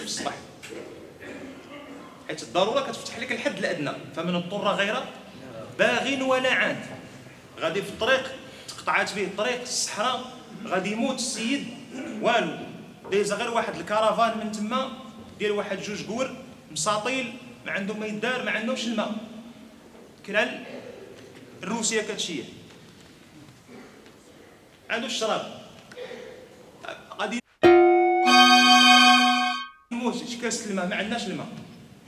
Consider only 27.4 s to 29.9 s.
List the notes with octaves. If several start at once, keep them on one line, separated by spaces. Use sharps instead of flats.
F4 D#5 F#5
B3 C#6 D#6 G6